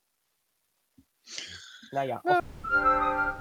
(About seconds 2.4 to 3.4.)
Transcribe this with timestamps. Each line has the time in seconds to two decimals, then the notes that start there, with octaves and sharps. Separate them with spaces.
2.64 E6
2.68 D4 G4 C5 F6
2.83 E6
2.98 D#6
3.14 F6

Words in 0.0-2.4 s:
Naja, ja.